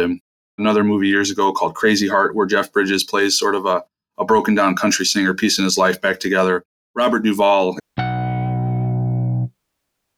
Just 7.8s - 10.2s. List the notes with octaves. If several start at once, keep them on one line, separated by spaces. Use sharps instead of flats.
B1 F#5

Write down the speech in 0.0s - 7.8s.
him. Another movie years ago called Crazy Heart, where Jeff Bridges plays sort of a a broken down country singer piecing his life back together. Robert Duvall,